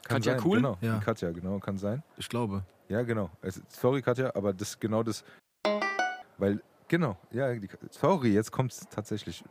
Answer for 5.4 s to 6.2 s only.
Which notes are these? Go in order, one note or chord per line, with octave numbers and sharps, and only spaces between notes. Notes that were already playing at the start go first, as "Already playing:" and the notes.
G#3
G4
F#5